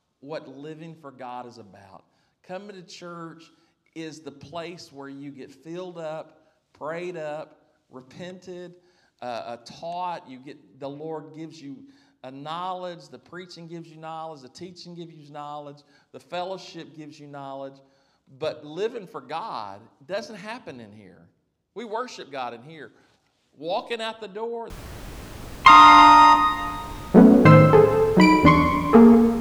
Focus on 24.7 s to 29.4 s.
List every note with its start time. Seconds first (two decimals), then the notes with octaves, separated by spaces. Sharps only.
25.66 D4 F5 A#5 C6 D#6
27.14 F#3 A3 B3 C#4
27.45 A2 D#3 C5 C6 E6
27.73 G#4 A4
28.17 F#3 D#4 B5 D7
28.43 E2 D4 C6 C#6
28.93 A#3 G#4 A4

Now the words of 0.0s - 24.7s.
what living for God is about. Coming to church is the place where you get filled up, prayed up, repented, uh, uh, taught. You get the Lord gives you a knowledge. The preaching gives you knowledge. The teaching gives you knowledge. The fellowship gives you knowledge. But living for God doesn't happen in here. We worship God in here. Walking out the door,